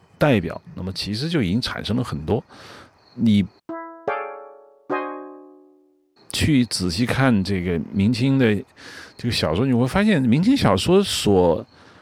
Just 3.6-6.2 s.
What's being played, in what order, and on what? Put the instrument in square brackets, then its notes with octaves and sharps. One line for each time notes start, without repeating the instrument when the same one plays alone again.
[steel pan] E4
G#4 A4 C#5 D5 F5 G5
D4 F#4 C5 D#5 G#5